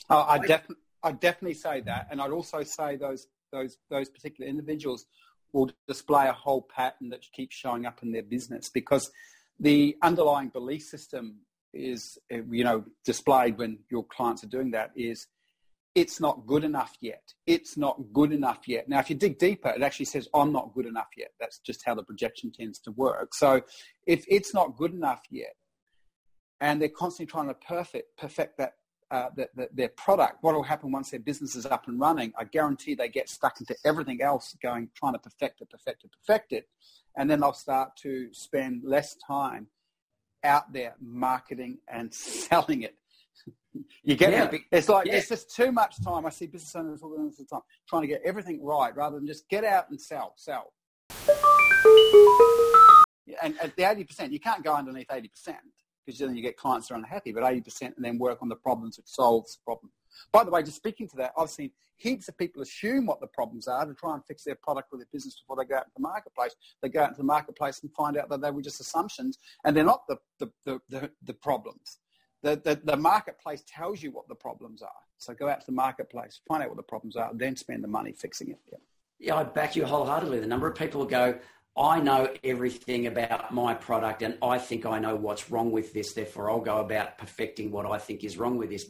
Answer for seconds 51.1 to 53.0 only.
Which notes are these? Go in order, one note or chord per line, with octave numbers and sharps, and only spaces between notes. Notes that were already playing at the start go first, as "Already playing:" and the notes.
D5
D6
D7
G6
A4
F#7
G#4
B5
A#4
A#4
E6
D#6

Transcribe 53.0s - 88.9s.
And at the eighty percent, you can't go underneath eighty percent because then you get clients that are unhappy. But eighty percent, and then work on the problems which solves the problem. By the way, just speaking to that, I've seen heaps of people assume what the problems are to try and fix their product or their business before they go out into the marketplace. They go out into the marketplace and find out that they were just assumptions and they're not the, the, the, the, the problems the, the, the, marketplace tells you what the problems are. So go out to the marketplace, find out what the problems are, then spend the money fixing it. Yeah, yeah I back you wholeheartedly. The number of people who go, I know everything about my product and I think I know what's wrong with this, therefore I'll go about perfecting what I think is wrong with this.